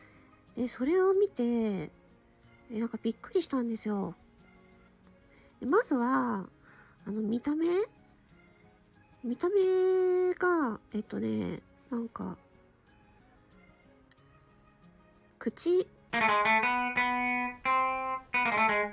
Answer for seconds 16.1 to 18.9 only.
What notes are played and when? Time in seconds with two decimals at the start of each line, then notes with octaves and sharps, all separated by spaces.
16.14 A#3
16.21 A3
16.29 G#3
16.45 A3
16.63 B3
16.97 B3
17.65 C4
18.34 B3
18.46 A#3
18.52 G#3
18.58 A3
18.69 G#3